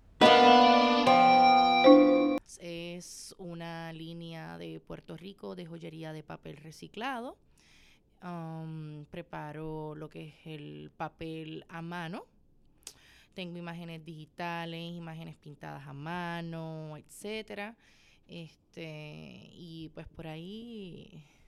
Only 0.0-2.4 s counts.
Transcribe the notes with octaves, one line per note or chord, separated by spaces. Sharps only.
A#3 B3 D4 B4 D#5 F#5
F3 G5
D4 E4 C5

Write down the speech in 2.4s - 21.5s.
Crafts es una línea de Puerto Rico de joyería de papel reciclado. Um, preparo lo que es el papel a mano. Tengo imágenes digitales, imágenes pintadas a mano, etcétera. Este, y pues por ahí